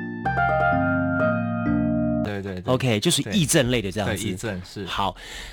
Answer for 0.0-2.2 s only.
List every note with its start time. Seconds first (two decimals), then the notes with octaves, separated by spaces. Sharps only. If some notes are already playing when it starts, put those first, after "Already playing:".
Already playing: A2 F3 A#3 D4 F4 A5
0.25 C2 C3 F3 G5
0.37 F5
0.49 D#5
0.60 F5
0.71 G2 D3 F3 A3 C4
1.20 A2 F3 A#3 D#5
1.66 D2 C3 F3 A#3 D4